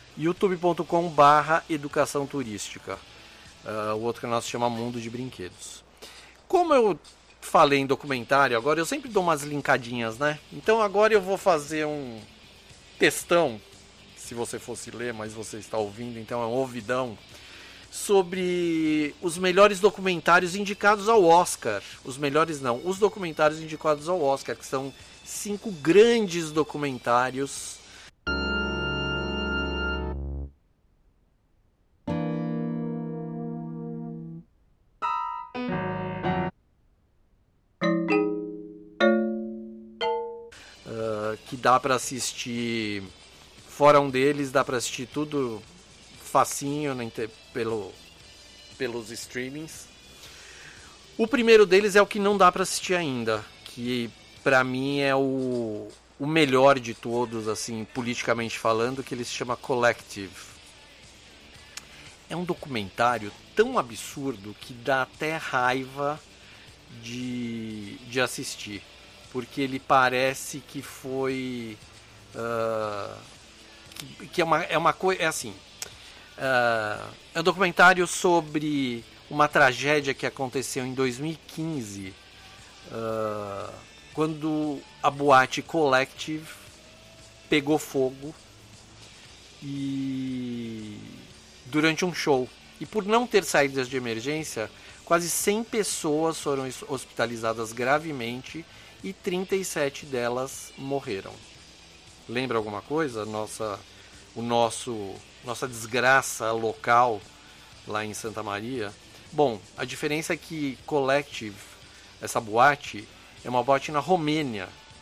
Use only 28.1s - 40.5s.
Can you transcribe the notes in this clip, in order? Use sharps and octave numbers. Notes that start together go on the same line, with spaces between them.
C#2 F#3 D#4 A4 F6
E3 A#3 D4
A#5 B5 D#6 E6
B3
G#1 F#3
G1 F2 F#3 F#5
F3 G#3 E4 D5
D#4 G#4 G5
A3 F4 C#5 D5
A#4 E5 A5